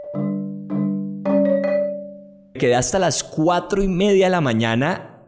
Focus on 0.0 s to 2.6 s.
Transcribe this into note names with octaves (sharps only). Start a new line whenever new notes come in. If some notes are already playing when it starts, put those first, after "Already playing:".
Already playing: D5
D3 G3 D4
D3 G3 D4
G3 C#4 D5
C#5
D5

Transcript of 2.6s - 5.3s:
quedé hasta las 4 y media de la mañana